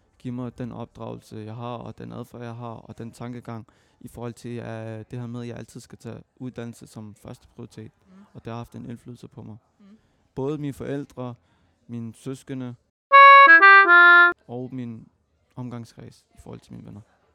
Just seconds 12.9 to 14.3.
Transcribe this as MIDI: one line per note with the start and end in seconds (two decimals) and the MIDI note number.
13.13 13.43 73
13.48 13.56 64
13.62 13.81 67
13.87 14.26 65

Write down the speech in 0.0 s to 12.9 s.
give mig den opdragelse, jeg har, og den adfærd, jeg har, og den tankegang i forhold til uh, det her med, at jeg altid skal tage uddannelse som første prioritet. Mm. Og det har haft en indflydelse på mig. Mm. Både mine forældre, mine søskende